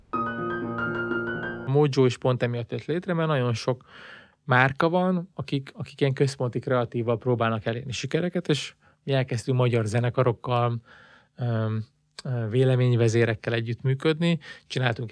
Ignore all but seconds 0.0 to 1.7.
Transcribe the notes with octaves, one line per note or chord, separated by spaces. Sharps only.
A#2 D#6
F#6
F3
G6
A#2
F6
F3
F6
A#2 F6
F#6
F3
G6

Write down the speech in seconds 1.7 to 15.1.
Mojo is pont emiatt jött létre, mert nagyon sok márka van, akik, akik ilyen központi kreatívval próbálnak elérni sikereket, és mi elkezdtünk magyar zenekarokkal, véleményvezérekkel együttműködni, csináltunk